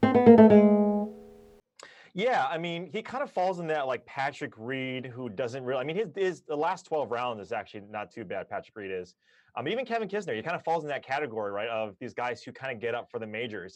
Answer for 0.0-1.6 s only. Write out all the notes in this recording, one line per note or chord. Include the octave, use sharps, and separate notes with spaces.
C4
B3
A#3
A3
G#3